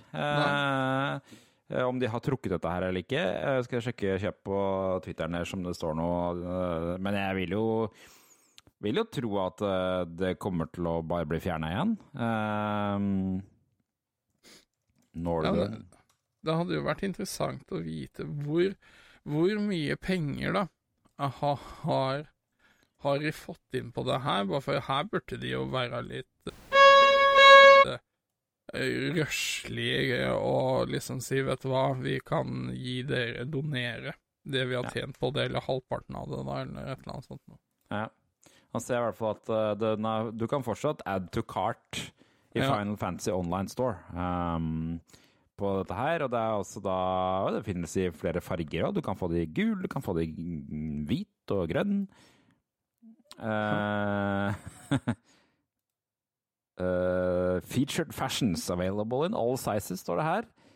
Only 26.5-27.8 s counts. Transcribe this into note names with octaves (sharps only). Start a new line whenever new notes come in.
C#5
C#5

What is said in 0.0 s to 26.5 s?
Eh, eh, om de har trukket dette her eller ikke. Jeg skal sjekke kjøp på Twitteren der som det står noe. men jeg vil jo, vil jo tro at det kommer til å bare bli fjerna igjen. Når Ja, det det, hadde jo vært interessant å vite hvor, hvor mye penger da ha, har, har de fått inn på det her, bare for her burde de jo være litt